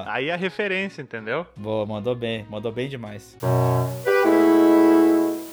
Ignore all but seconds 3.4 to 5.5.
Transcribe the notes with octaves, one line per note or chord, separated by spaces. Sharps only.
F#2 B2
G4 B4
B2 G#3 A3 E4